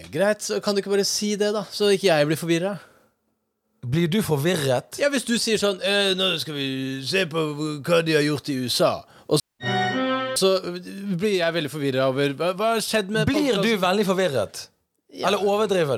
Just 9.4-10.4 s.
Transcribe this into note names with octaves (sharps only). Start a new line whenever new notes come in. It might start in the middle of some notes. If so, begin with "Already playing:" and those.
B2 G3 F#5 A#6
C4